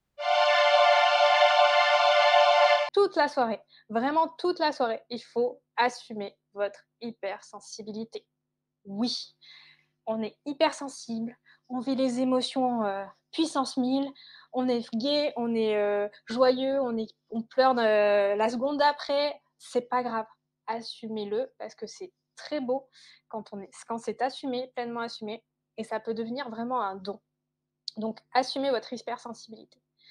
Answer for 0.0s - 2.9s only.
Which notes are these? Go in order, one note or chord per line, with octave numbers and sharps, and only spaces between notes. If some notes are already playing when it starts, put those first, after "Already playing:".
D5 F5 F#5 A5 C6